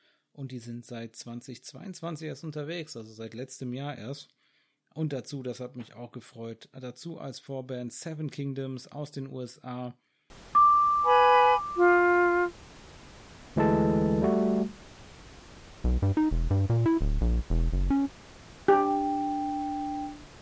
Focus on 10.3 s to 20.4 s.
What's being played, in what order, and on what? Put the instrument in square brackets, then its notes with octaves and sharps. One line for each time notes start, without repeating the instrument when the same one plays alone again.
[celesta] D6
[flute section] B4 G#5 B5
F4
[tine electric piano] D2 E3 G#3 A4 A5
G3 A3 F#4
[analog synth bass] B1
G2
D#4
E1
G2
A#2
E4
D1
A#1
E1
F#1
C#4
[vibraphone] D4 G5 [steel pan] G4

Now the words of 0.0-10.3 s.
und die sind seit 2022 erst unterwegs, also seit letztem Jahr erst. Und dazu, das hat mich auch gefreut, dazu als Vorband Seven Kingdoms aus den USA.